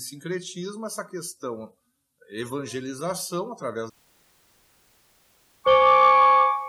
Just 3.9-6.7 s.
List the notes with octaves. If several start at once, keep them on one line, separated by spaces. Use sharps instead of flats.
C5 G#5 C#6 D6 G7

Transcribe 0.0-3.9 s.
sincretismo essa questão evangelização através